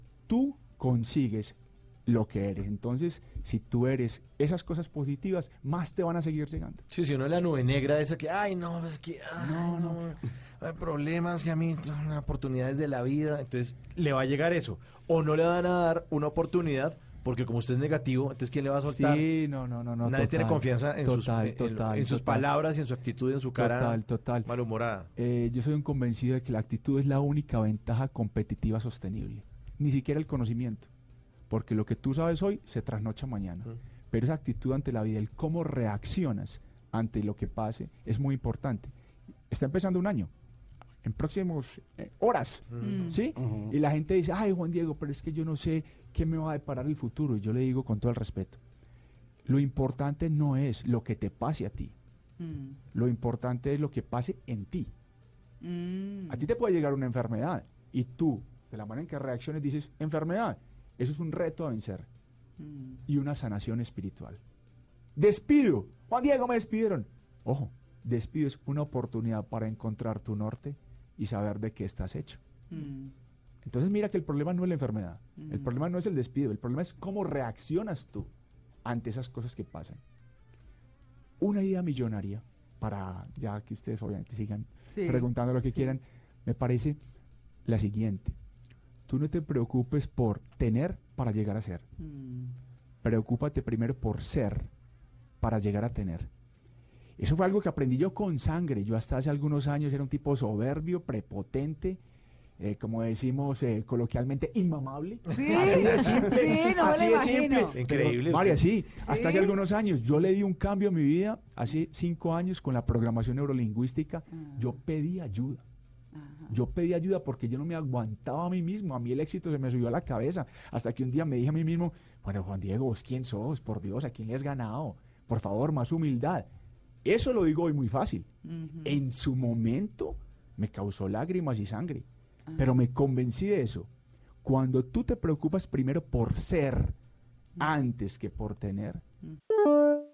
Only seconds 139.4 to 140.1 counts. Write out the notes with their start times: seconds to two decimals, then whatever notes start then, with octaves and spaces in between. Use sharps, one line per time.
139.50 A4
139.58 G#4
139.65 D4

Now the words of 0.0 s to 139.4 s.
Tú consigues lo que eres. Entonces, si tú eres esas cosas positivas, más te van a seguir llegando. Sí, si uno es la nube negra esa que, ay, no, es que, ay, no, hay problemas que a mí, son oportunidades de la vida, entonces le va a llegar eso. O no le van a dar una oportunidad, porque como usted es negativo, entonces ¿quién le va a soltar? Sí, no, no, no. no Nadie tiene confianza en sus, total, en- en sus total. palabras y en su actitud y en su cara Total, total. malhumorada. Eh, yo soy un convencido de que la actitud es la única ventaja competitiva sostenible. Ni siquiera el conocimiento. Porque lo que tú sabes hoy se trasnocha mañana. Pero esa actitud ante la vida, el cómo reaccionas ante lo que pase, es muy importante. Está empezando un año. En próximos eh, horas. Mm. ¿Sí? Y la gente dice, ay Juan Diego, pero es que yo no sé qué me va a deparar el futuro. Y yo le digo con todo el respeto, lo importante no es lo que te pase a ti. Mm. Lo importante es lo que pase en ti. Mm. A ti te puede llegar una enfermedad y tú, de la manera en que reacciones, dices, enfermedad, eso es un reto a vencer Mm. y una sanación espiritual. Despido, Juan Diego me despidieron. Ojo, despido es una oportunidad para encontrar tu norte y saber de qué estás hecho. Mm. Entonces mira que el problema no es la enfermedad, el Mm. problema no es el despido, el problema es cómo reaccionas tú ante esas cosas que pasan. Una idea millonaria, para ya que ustedes obviamente sigan Sí, preguntando lo que sí. quieran, me parece la siguiente. Tú no te preocupes por tener para llegar a ser. Mm. Preocúpate primero por ser para llegar a tener. Eso fue algo que aprendí yo con sangre. Yo hasta hace algunos años era un tipo soberbio, prepotente, eh, como decimos eh, coloquialmente, inmamable. Sí, así de simple. sí, no así de simple. Increíble Pero, María, sí, hasta hace algunos años yo le di un cambio a mi vida, hace cinco años con la programación neurolingüística. Ah. Yo pedí ayuda. Ajá. Yo pedí ayuda porque yo no me aguantaba a mí mismo. A mí el éxito se me subió a la cabeza. Hasta que un día me dije a mí mismo, bueno, Juan Diego, ¿vos quién sos? Por Dios, ¿a quién le has ganado? Por favor, más humildad. Eso lo digo hoy muy fácil. En su momento me causó lágrimas y sangre. Pero me convencí de eso. Cuando tú te preocupas primero por ser antes que por tener,